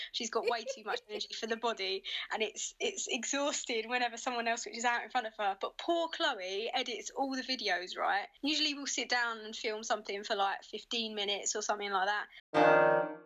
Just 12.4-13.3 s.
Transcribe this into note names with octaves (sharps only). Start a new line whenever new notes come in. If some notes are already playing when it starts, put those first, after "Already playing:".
D#3 F3 C#4 D4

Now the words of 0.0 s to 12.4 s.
She's got way too much energy for the body, and it's it's exhausted whenever someone else switches out in front of her. But poor Chloe edits all the videos, right? Usually we'll sit down and film something for like 15 minutes or something like that.